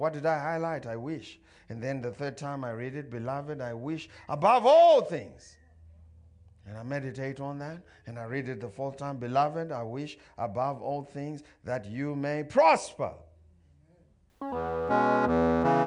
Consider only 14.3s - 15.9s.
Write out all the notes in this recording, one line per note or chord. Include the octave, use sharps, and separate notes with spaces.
C#4
E2 B3
B2 G#3 C#4
E2
C#3 E3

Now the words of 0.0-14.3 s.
What did I highlight? I wish. And then the third time I read it, beloved, I wish above all things and I meditate on that and I read it the fourth time. Beloved, I wish above all things that you may prosper